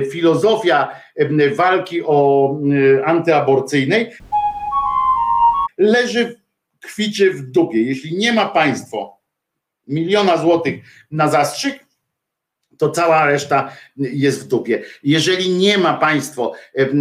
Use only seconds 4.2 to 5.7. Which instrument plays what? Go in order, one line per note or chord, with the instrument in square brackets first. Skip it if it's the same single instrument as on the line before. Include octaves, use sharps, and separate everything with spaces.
[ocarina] G#5
G#5
C#6
C6
A#5
A#5
C#6